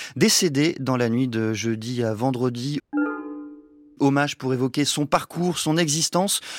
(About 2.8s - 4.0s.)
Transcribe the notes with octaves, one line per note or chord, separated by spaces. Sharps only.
D4 D#4 F#4 A4 B4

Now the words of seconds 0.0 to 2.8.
décédé dans la nuit de jeudi à vendredi.